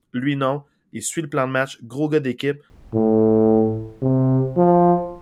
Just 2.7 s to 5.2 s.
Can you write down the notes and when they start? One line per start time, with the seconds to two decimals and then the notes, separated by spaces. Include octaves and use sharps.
2.93 A2
4.02 C3
4.57 F3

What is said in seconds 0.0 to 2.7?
Lui, non. Il suit le plan de match. Gros gars d'équipe.